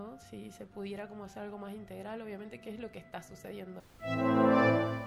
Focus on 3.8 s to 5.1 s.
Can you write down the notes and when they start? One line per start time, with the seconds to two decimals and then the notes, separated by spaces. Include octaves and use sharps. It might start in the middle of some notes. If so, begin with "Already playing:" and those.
4.01 A2 E3 C4 E5
4.44 D5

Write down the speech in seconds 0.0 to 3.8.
Si se pudiera como hacer algo más integral, obviamente, ¿qué es lo que está sucediendo